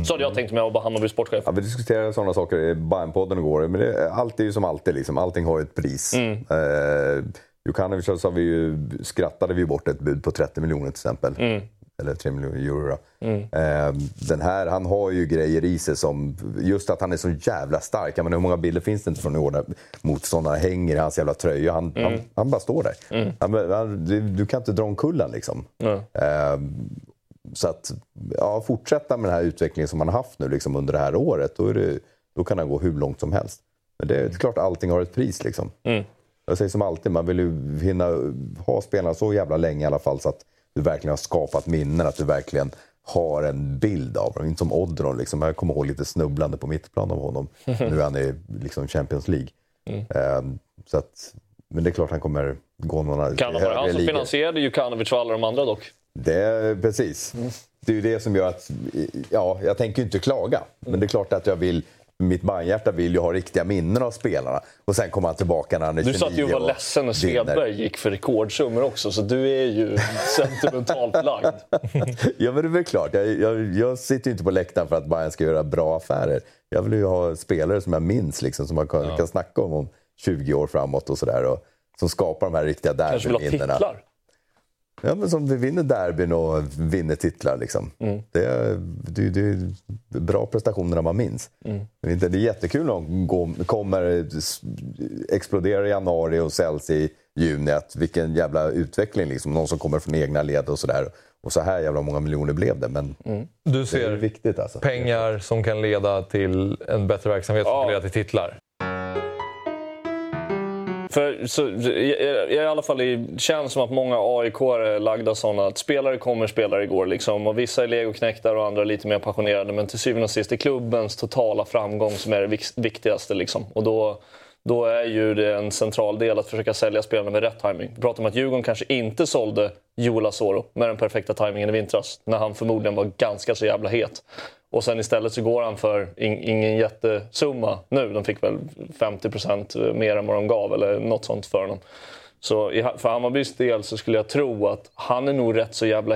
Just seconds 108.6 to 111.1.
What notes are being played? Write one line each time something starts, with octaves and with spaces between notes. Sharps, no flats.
F#2
G#4
B5
D#4
E4
E2
G3
F#3